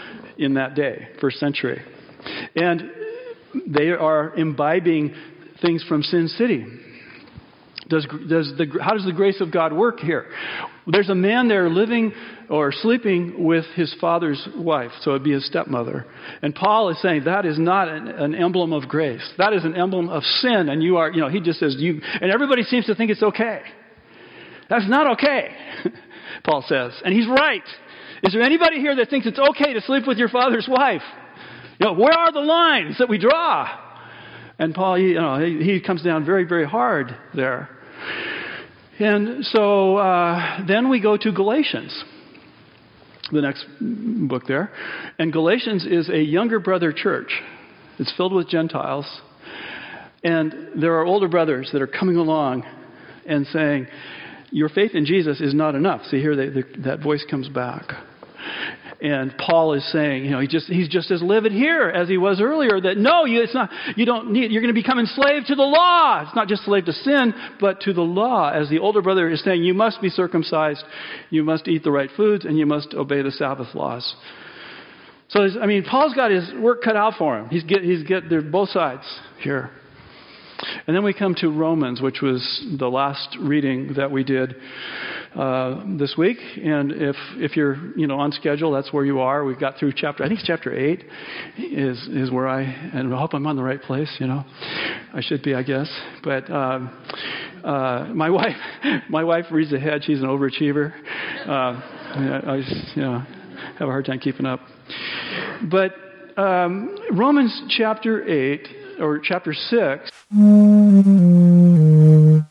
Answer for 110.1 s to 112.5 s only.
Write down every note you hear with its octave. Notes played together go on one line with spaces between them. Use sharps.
G#3
G3
G3
F3
D#3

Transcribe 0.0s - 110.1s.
in that day, first century. And they are imbibing things from Sin City. Does, does the, how does the grace of God work here? There's a man there living or sleeping with his father's wife, so it'd be his stepmother. And Paul is saying that is not an, an emblem of grace. That is an emblem of sin, and you are, you know, he just says you, and everybody seems to think it's okay. That's not okay, Paul says. And he's right. Is there anybody here that thinks it's okay to sleep with your father's wife? You know, where are the lines that we draw? And Paul, you know, he, he comes down very, very hard there. And so uh, then we go to Galatians, the next book there. And Galatians is a younger brother church. It's filled with Gentiles. And there are older brothers that are coming along and saying, Your faith in Jesus is not enough. See, here they, the, that voice comes back. And Paul is saying, you know, he just, he's just as livid here as he was earlier that no, you, it's not, you don't need, you're going to become enslaved to the law. It's not just slave to sin, but to the law. As the older brother is saying, you must be circumcised, you must eat the right foods, and you must obey the Sabbath laws. So, I mean, Paul's got his work cut out for him. He's get, he's get, they're both sides here. And then we come to Romans, which was the last reading that we did uh, this week. And if if you're you know on schedule, that's where you are. We've got through chapter. I think chapter eight is is where I and I hope I'm on the right place. You know, I should be, I guess. But um, uh, my wife my wife reads ahead. She's an overachiever. Uh, I just, you know have a hard time keeping up. But um, Romans chapter eight or chapter 6